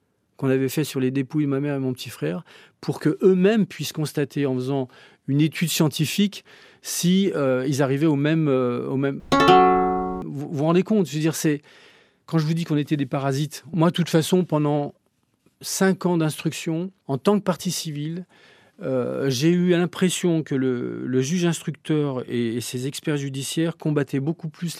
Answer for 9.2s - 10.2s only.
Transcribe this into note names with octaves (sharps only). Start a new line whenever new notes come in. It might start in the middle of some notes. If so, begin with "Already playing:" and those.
C#4
A4
F#3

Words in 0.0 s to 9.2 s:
qu'on avait faits sur les dépouilles de ma mère et mon petit frère pour que eux-mêmes puissent constater en faisant une étude scientifique si euh, ils arrivaient au même, euh, au même.